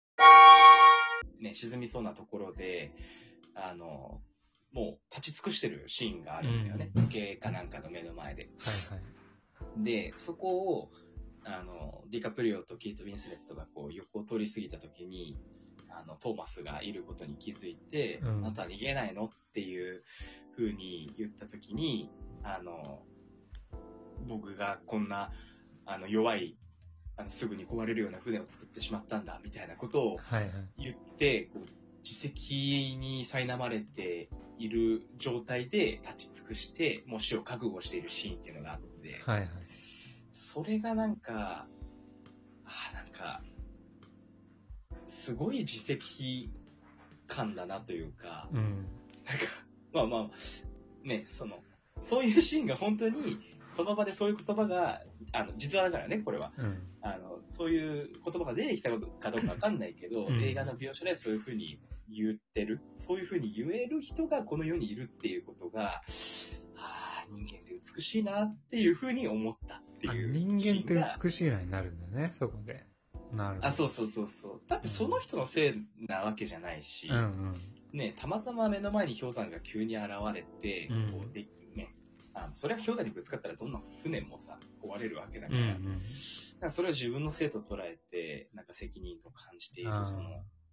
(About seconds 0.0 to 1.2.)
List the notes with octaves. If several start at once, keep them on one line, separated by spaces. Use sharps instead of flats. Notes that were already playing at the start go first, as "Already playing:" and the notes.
A#4 G5 C#6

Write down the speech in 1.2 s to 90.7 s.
ね、沈みそうなところで、あの、もう立ち尽くしてるシーンがあるんだよね。うん時計かなんかの目の前で。はいはい。で、そこを、あの、ディカプリオとキート・ウィンスレットがこう横を通り過ぎた時に、あの、トーマスがいることに気づいて、うんあなたは逃げないのっていう風に言った時に、あの、僕がこんな、あの、弱い、あの、すぐに壊れるような船を作ってしまったんだ、みたいなことをはいはい。言って、こう自責に苛まれている状態で立ち尽くして、もう死を覚悟しているシーンっていうのがあって、はいはい。それがなんか、あなんか、すごい自責感だなというか、うん。なんか、まあまあ、ね、その、そういうシーンが本当に、その場でそういう言葉が、あの、実話だからね、これは。うん。あの、そういう言葉が出てきたかどうかわかんないけど、うん映画の描写でそういう風に言ってる、そういう風に言える人がこの世にいるっていうことが、はあ、人間って美しいなっていう風に思ったってあいう人間って美しいなになるんだよね、そこで。なるほど。あ、そうそうそうそう。だってその人のせいなわけじゃないし、うんうん。ね、たまたま目の前に氷山が急に現れて、うんこうでね、あのそれは氷山にぶつかったらどんな船もさ、壊れるわけだかうんら、うん。なんかそれを自分のせいと捉えて、なんか責任を感じているあその